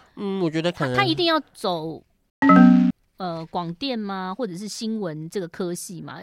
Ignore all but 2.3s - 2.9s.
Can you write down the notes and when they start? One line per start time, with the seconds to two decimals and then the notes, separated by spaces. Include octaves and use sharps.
2.42 C#4
2.49 F#3
2.56 B3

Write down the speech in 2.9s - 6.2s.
呃，广电吗？或者是新闻这个科系嘛？